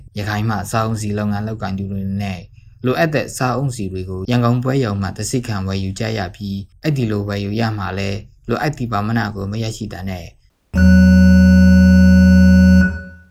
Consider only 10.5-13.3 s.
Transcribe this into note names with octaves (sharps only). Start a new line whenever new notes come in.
E2 F#3 F#6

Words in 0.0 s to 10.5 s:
ရခိုင်မှာစာအုပ်စီလုပ်ငန်းလုပ်ကိုင်သူတွေနဲ့လိုအပ်တဲ့စာအုပ်စီတွေကိုရန်ကုန်ပွဲရုံမှာတစိခံဝယ်ယူကြရပြီးအဲ့ဒီလိုဝယ်ယူရမှာလဲလိုအပ်ဒီပါမနာကိုမရရှိတာနဲ့